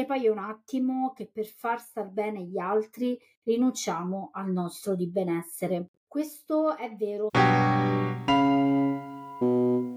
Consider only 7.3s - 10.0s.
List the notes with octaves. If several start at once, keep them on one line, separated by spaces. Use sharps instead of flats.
G2 B2 F#3 G4
C#3 F5 B5 F7
B2